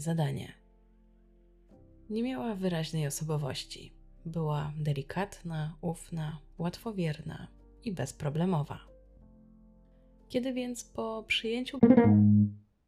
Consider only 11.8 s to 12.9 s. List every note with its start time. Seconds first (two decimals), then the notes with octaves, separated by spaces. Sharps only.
11.83 A#3
11.90 C4
11.97 A#3
12.04 G#2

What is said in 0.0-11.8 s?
zadanie. Nie miała wyraźnej osobowości. Była delikatna, ufna, łatwowierna i bezproblemowa. Kiedy więc po przyjęciu